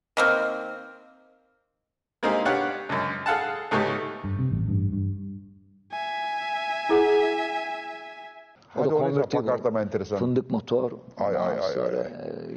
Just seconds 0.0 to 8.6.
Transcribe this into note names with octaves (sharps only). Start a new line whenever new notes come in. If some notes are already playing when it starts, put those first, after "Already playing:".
D#3 A#3 C4
G#3 A#3 C4 D#4 G4 G#4
B3 D4 G4 C#5 F5 F#5
C#2 F#2
G#4 A4 F5 F#5 A5
C#2 G#2 A3 B3 G4 C#5
G2
C3
A1
G2
G2
E5 G#5
E4 G#4 F#5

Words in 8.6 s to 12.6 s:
O Hadi da o convertible. Packard ama enteresan. Fındık motor. Ay, ay, ay, sonra, ay.